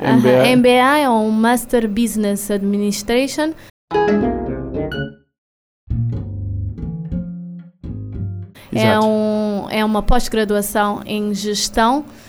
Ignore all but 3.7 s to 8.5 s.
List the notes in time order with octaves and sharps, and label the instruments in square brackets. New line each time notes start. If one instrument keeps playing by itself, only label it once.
[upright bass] B1 G2 [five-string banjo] E3 G#4
[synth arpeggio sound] G#3 D4 E5
[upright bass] F#1 B1 [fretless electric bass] B2 A#3
[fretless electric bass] C3
F#2 D3 D#3
[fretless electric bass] D2 C#3 [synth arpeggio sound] F#6
[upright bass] A#2
G1 D2
D3 E3
F3 C#4
G#1 G#3
G2 F3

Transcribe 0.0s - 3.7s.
Uh -huh. MBA. MBA é um Master Business Administration,